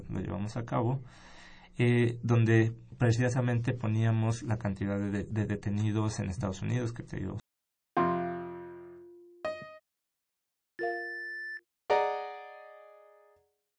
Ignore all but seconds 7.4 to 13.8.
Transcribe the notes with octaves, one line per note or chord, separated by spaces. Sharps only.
F2 C3 F4
D#5
F4 A#4 F5 A6
G#4 D5 D#5 F#5 A#5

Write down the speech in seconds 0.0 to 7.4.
llevamos a cabo, eh, donde precisamente poníamos la cantidad de, de, detenidos en Estados Unidos, que te digo,